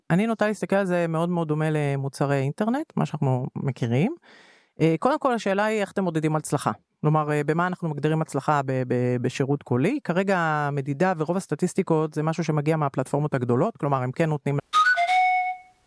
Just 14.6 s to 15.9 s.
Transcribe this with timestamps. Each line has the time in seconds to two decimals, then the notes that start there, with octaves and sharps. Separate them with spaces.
14.74 D#6
14.85 F#6
14.96 F5
15.07 F#5